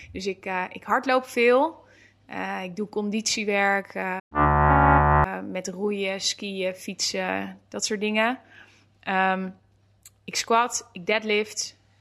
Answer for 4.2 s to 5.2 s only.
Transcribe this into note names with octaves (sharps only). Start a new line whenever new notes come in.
D2 D3 D4
C#4